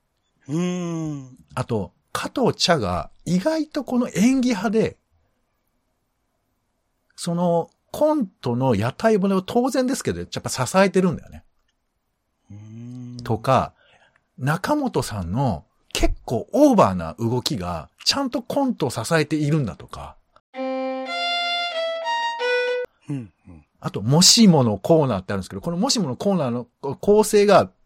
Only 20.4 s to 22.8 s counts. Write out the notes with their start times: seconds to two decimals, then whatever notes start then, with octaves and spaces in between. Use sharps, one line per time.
20.54 C4
21.07 F5
21.73 E5
22.04 A#5
22.39 B4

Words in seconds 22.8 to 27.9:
うん。うん。あと、もしものコーナーってあるんですけど、このもしものコーナーの構成が